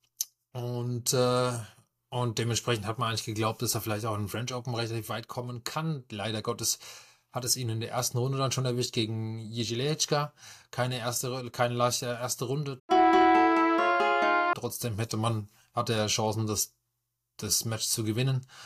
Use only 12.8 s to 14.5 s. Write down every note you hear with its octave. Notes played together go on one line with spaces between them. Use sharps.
E4 F#4
F#4
A4
A4
F4 C#5
G#4
D#4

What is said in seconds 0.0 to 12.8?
und, äh, und dementsprechend hat man eigentlich geglaubt, dass er vielleicht auch in French Open relativ weit kommen kann. Leider Gottes hat es ihn in der ersten Runde dann schon erwischt gegen Jezilechka. Keine erste, keine leichte erste Runde.